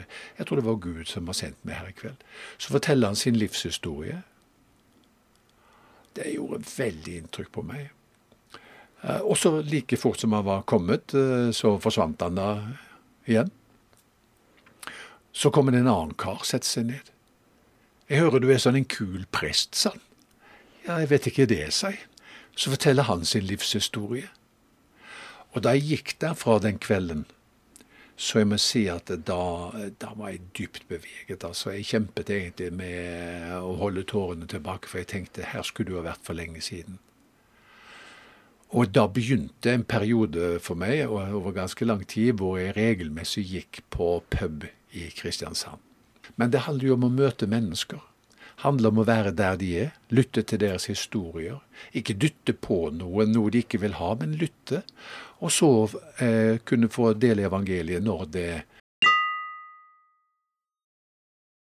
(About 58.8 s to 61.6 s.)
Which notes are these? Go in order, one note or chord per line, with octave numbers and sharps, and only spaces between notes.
D#6 B6 F7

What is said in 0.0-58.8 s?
jeg tror det var Gud som har sendt meg her i kveld. Så forteller han sin livshistorie. Det gjorde veldig inntrykk på meg. Eh, og så like fort som han var kommet, eh, så forsvant han da igjen. Så kommer det en annen kar, setter seg ned. Jeg hører du er sånn en kul prest, sa han. Ja, jeg vet ikke det, sa jeg. Så forteller han sin livshistorie. Og da jeg gikk derfra den kvelden, så jeg må si at da, da, var jeg dypt beveget. altså. Jeg kjempet egentlig med å holde tårene tilbake, for jeg tenkte her skulle du ha vært for lenge siden. Og da begynte en periode for meg over ganske lang tid hvor jeg regelmessig gikk på pub i Kristiansand. Men det handler jo om å møte mennesker. Det handler om å være der de er, lytte til deres historier. Ikke dytte på noe, noe de ikke vil ha, men lytte. Og så eh, kunne få del i evangeliet når det